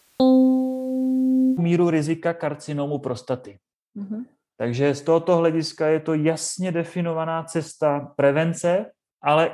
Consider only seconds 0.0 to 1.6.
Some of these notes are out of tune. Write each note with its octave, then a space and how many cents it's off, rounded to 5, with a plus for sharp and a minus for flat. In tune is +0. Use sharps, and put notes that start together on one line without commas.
C4 -15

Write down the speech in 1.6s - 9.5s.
míru rizika karcinomu prostaty. Uh-huh. Takže z tohoto hlediska je to jasně definovaná cesta prevence, ale